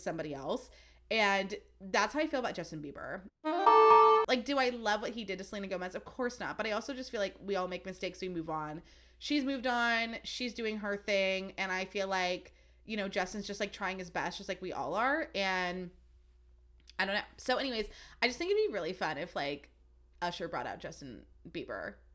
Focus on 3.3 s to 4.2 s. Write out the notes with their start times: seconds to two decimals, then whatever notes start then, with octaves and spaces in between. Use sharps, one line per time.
3.45 D#4
3.52 F4
3.59 G4
3.66 A4 A#5 D6
3.90 A#5 D6